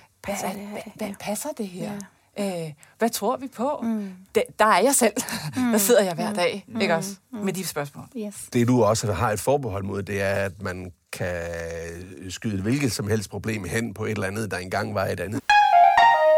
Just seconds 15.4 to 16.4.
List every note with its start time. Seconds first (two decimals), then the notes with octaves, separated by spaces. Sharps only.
15.50 G#5
15.61 G5
15.73 F5
15.84 G5
15.98 F5 A#5
16.14 D#5